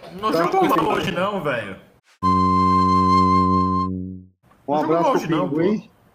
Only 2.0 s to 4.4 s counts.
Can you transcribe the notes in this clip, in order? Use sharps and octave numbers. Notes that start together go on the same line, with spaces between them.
F#2 C6